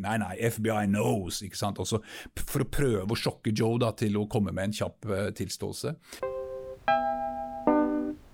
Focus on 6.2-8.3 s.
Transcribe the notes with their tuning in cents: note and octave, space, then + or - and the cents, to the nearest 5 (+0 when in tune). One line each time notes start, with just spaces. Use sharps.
G4 +0 C5 +0
B3 +0 E5 +0 G5 +45
B3 +0 D4 +35 G4 -25